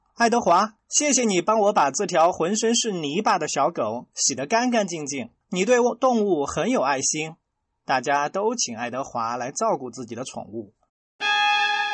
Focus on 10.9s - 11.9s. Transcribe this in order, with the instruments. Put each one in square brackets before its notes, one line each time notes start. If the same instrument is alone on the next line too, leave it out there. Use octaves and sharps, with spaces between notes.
[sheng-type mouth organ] G#4 [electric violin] G#5 A5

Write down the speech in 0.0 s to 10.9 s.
爱德华，谢谢你帮我把这条浑身是泥巴的小狗洗得干干净净。你对动物很有爱心，大家都请爱德华来照顾自己的宠物，